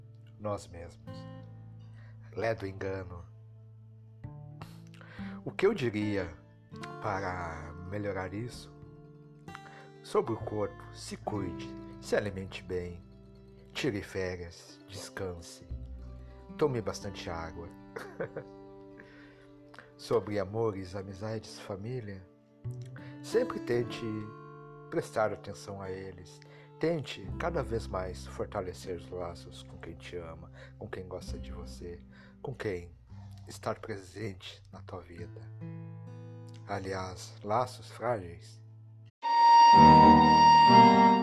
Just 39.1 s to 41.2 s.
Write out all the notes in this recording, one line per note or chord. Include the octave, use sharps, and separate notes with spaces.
A#5
D#2 D#3 G3 B3
A#5
B2 G3 A#3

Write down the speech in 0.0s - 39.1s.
nós mesmos. Ledo engano. O que eu diria para melhorar isso? Sobre o corpo, se cuide, se alimente bem, tire férias, descanse, tome bastante água. sobre amores, amizades, família, sempre tente prestar atenção a eles. Tente cada vez mais fortalecer os laços com quem te ama, com quem gosta de você, com quem estar presente na tua vida. Aliás, laços frágeis